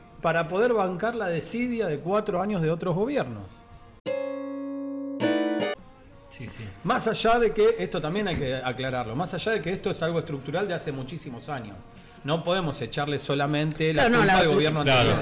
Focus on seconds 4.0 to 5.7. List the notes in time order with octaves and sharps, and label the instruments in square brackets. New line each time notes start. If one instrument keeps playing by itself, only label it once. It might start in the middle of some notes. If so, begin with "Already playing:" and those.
[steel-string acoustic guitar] F#2 C#4 C5
A3 D#4 E4 B4 D5 F#5
A#3 G4 G#4 D5 F5 F#5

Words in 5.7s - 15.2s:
Sí, sí. Más allá de que, esto también hay que aclararlo, más allá de que esto es algo estructural de hace muchísimos años. No podemos echarle solamente la Claro, no, culpa la- al gobierno claro, anterior.